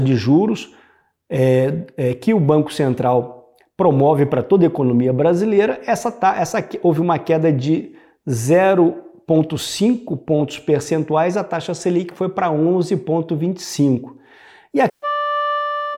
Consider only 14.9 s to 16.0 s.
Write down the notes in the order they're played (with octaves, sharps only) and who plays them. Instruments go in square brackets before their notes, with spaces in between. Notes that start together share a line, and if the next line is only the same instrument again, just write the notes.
[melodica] D5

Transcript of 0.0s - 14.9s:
de juros, é, é, que o Banco Central promove para toda a economia brasileira. Essa, essa, houve uma queda de 0,5 pontos percentuais, a taxa Selic foi para 11,25. E a